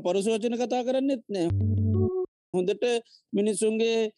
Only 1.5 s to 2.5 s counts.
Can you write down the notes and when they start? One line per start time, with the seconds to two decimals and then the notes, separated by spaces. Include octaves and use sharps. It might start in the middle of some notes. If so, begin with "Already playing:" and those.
Already playing: G2
1.61 A3
1.78 A3
1.94 F#4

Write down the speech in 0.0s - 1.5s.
පරසෝචන කතා කරන්නෙත් නෑ.